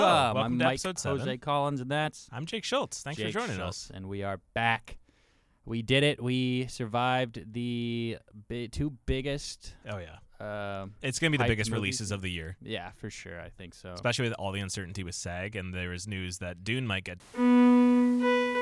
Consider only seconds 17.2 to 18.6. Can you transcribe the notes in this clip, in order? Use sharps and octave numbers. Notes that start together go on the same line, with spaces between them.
B3
B4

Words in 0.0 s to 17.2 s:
Welcome I'm to Mike episode seven. Jose Collins, and that's I'm Jake Schulz. Thanks Jake for joining Schulz, us. and we are back. We did it. We survived the bi- two biggest. Oh yeah, Um, it's gonna be the biggest movies. releases of the year, yeah, for sure. I think so. especially with all the uncertainty with SAG, and there is news that Dune might get